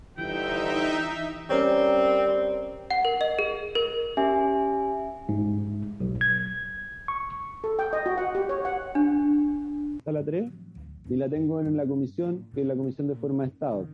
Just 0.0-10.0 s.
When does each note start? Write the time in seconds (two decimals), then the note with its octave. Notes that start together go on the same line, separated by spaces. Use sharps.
0.18 G1 E3 D#4 E5 G5
1.50 G3 C4 C#4 A#4 C#5
2.91 F#5
3.05 A#4
3.21 D#5
3.39 G#4
3.75 A#4
4.17 C#4 G4 E5 G#5
5.29 G#2
6.00 B1
6.21 G#6
7.08 C#6
7.64 A4
7.79 G5
7.93 D#5
8.06 F#4
8.18 F#5
8.35 G4
8.49 C#5
8.65 F#5
8.95 D4